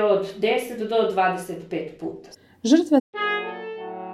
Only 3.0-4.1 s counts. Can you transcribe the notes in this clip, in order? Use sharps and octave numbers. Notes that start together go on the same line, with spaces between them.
A#2 F#3 G#4
A4
A2 F#3